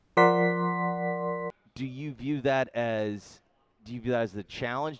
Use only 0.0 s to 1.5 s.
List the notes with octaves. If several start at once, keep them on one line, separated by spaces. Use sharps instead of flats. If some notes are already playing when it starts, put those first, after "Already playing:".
F3 A#4 D5 F#5 C6 B6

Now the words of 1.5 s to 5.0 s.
do you view that as do you view that as a challenge?